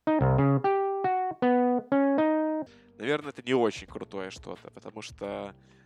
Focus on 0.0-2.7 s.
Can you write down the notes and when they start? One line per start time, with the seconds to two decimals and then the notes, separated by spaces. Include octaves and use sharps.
0.07 D#4
0.21 C2
0.38 C#3
0.64 G4
1.04 F#4
1.42 B3
1.92 C#4
2.18 D#4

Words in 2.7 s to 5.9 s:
наверное, это не очень крутое что-то, потому что